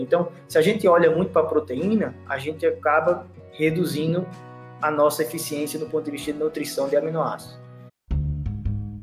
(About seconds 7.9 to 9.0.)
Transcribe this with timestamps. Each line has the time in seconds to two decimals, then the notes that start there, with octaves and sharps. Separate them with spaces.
8.11 D2
8.46 G#2
8.65 G#2